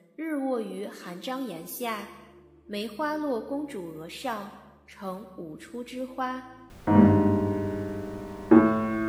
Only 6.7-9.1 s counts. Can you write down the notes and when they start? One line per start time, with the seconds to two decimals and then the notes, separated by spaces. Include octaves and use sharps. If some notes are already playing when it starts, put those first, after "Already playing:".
6.87 G#2
6.95 G2
7.03 G#2
8.51 A2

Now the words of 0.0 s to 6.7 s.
日卧于寒章檐下。梅花落公主额上，成五出之花，